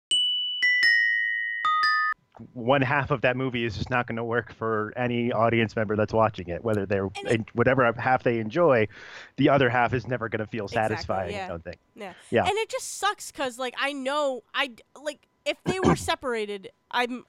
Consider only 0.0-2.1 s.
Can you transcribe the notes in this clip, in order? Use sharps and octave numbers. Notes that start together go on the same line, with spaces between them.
F#7
B6
A#6
D#6
A6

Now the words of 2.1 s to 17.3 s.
one half of that movie is just not going to work for any audience member that's watching it, whether they're it- whatever half they enjoy, the other half is never going to feel Exactly, satisfying. yeah. I don't think. Yeah. Yeah. And it just sucks cuz like I know I like if they were separated, I'm